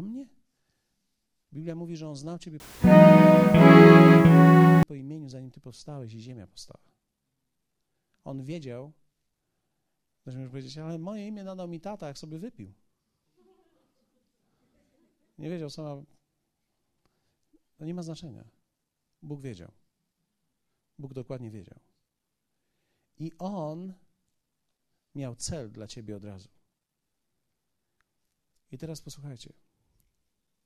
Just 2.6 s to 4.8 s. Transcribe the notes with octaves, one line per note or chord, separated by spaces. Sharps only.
E3 F#3 G#3 B3 D#4
E3 F#3 C#4 E4 G#4
E3 F#3 C#4 F#4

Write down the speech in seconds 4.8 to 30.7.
po imieniu, zanim Ty powstałeś i ziemia powstała. On wiedział, ktoś może powiedzieć, ale moje imię nadał mi tata, jak sobie wypił. Nie wiedział sama. To nie ma znaczenia. Bóg wiedział. Bóg dokładnie wiedział. I On miał cel dla Ciebie od razu. I teraz posłuchajcie.